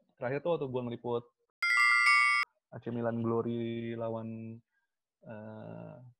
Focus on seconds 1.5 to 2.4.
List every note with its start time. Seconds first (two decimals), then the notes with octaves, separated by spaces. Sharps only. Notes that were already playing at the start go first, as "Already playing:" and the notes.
1.62 F6 C7
1.70 B6
1.77 D6 C7
1.91 F6
2.06 D6 C#7
2.21 D6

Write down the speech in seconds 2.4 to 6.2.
AC Milan Glory lawan eh